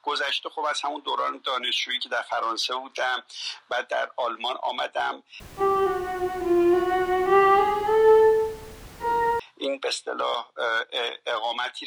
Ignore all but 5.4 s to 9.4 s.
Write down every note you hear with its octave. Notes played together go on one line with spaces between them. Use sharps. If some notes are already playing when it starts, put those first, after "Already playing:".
G4
F#4
F4
F#4
G4
G#4
A4
A#4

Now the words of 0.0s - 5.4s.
گذشته خب از همون دوران دانشجویی که در فرانسه بودم و در آلمان آمدم.